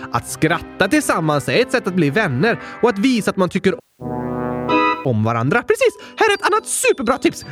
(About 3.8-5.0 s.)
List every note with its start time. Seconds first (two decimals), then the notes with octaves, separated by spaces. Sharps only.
4.02 D#2 B2
4.69 D#4 G#4 B4 B5 D#6 E6